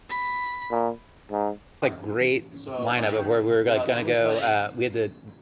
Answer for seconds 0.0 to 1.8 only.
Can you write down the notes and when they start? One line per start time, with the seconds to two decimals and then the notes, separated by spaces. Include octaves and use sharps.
0.10 B5
0.71 A#2
1.32 G#2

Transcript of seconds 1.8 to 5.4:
like great lineup of where we were like gonna go. Uh, we had the